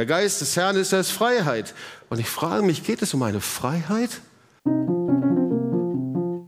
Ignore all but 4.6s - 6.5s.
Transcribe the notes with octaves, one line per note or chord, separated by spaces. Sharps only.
C3 D#4
F3
C3 C#4
C#4
F3
C4
C3 A#3
F3
C3
F3